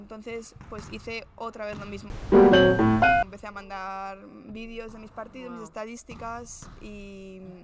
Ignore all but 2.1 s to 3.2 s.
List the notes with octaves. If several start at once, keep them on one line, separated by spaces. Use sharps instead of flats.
G3 G#3 A#3 B3 F#4 G4
D#1 F#3 C4 C#5 G6 F#7
A2
F5 F#6 D#7